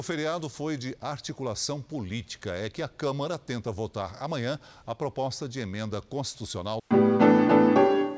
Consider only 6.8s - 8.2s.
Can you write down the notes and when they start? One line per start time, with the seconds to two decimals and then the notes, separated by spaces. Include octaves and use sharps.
6.91 A2 G3 B3
7.19 A2 E3 B3 D4 A4
7.47 A2 E3 B3 D4 A4
7.76 G3 D4 G4 C#5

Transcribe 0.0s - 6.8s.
feriado foi de articulação política. É que a Câmara tenta votar amanhã a proposta de emenda constitucional